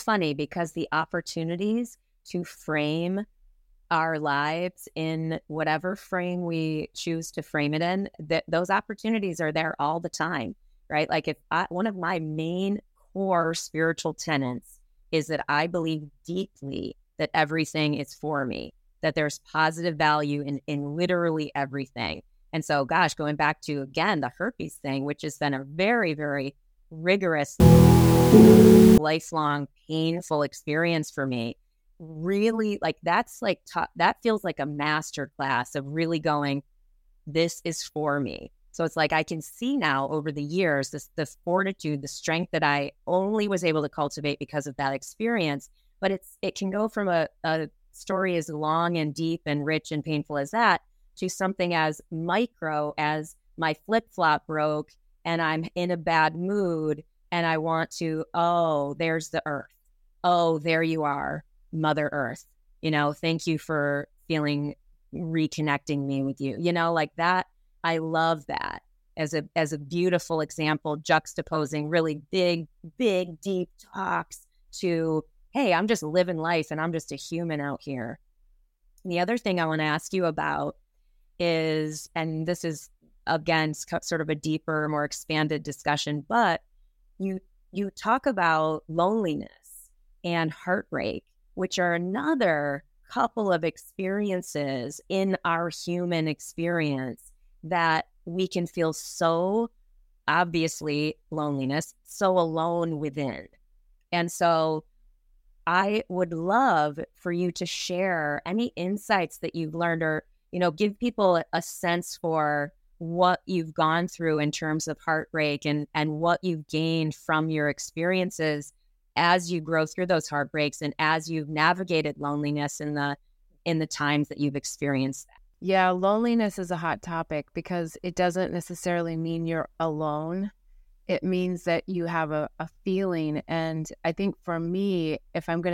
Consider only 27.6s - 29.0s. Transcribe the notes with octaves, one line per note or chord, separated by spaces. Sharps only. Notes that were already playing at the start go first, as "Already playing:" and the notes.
Already playing: E1 E2 B2
A2 F#3 A3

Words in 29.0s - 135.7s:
lifelong, painful experience for me. Really, like that's like t- that feels like a master class of really going, this is for me. So it's like I can see now over the years this the fortitude, the strength that I only was able to cultivate because of that experience. But it's it can go from a, a story as long and deep and rich and painful as that to something as micro as my flip flop broke and I'm in a bad mood and I want to, oh, there's the earth. Oh, there you are, Mother Earth. You know, thank you for feeling reconnecting me with you. You know, like that. I love that as a as a beautiful example, juxtaposing really big, big, deep talks to, hey, I'm just living life and I'm just a human out here. And the other thing I want to ask you about is, and this is again sort of a deeper, more expanded discussion, but you you talk about loneliness and heartbreak, which are another couple of experiences in our human experience that we can feel so obviously loneliness, so alone within. And so I would love for you to share any insights that you've learned or, you know, give people a sense for what you've gone through in terms of heartbreak and and what you've gained from your experiences as you grow through those heartbreaks and as you've navigated loneliness in the in the times that you've experienced that. Yeah, loneliness is a hot topic because it doesn't necessarily mean you're alone. It means that you have a, a feeling. And I think for me, if I'm going